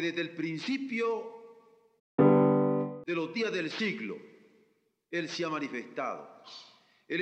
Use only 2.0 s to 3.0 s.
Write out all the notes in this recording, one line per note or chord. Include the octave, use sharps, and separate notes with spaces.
D3 G3 B3